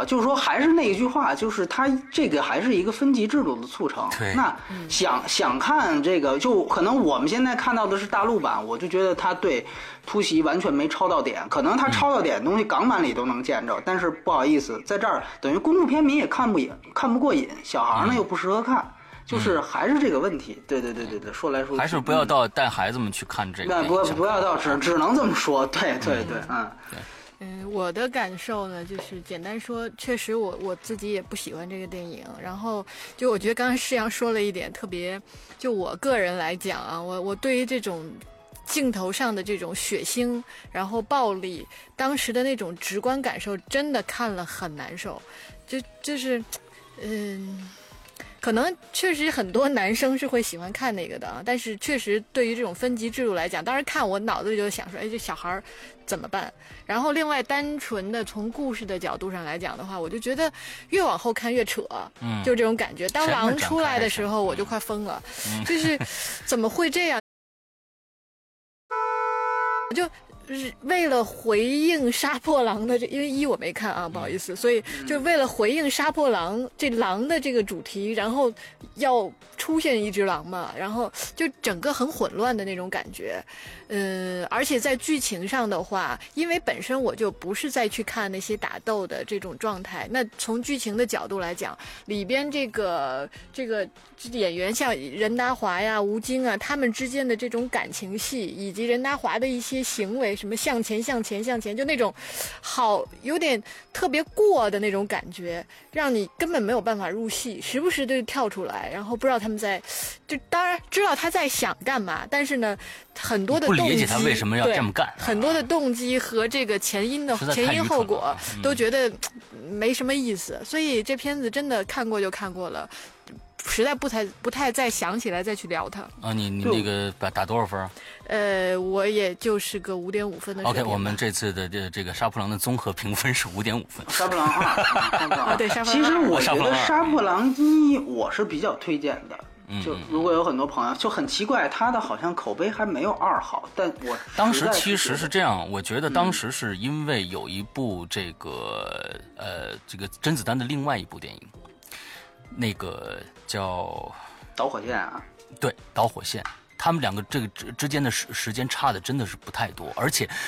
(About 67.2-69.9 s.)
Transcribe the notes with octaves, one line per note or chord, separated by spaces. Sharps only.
A4 B4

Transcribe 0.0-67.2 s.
就是说，还是那一句话，就是它这个还是一个分级制度的促成对。那想想看这个，就可能我们现在看到的是大陆版，我就觉得它对突袭完全没抄到点，可能它抄到点的东西港版里都能见着，但是不好意思，在这儿等于公众片民也看不瘾，看不过瘾，小孩儿呢又不适合看。就是还是这个问题，对对对对对，说来说去还是不要到带孩子们去看这个那电影。不不要到只只能这么说，对对对，嗯，嗯，我的感受呢，就是简单说，确实我我自己也不喜欢这个电影。然后就我觉得刚刚世阳说了一点特别，就我个人来讲啊，我我对于这种镜头上的这种血腥，然后暴力，当时的那种直观感受，真的看了很难受。就就是，嗯。可能确实很多男生是会喜欢看那个的啊，但是确实对于这种分级制度来讲，当时看我脑子里就想说，哎，这小孩儿怎么办？然后另外单纯的从故事的角度上来讲的话，我就觉得越往后看越扯，嗯就这种感觉。当狼出来的时候，我就快疯了，就是怎么会这样？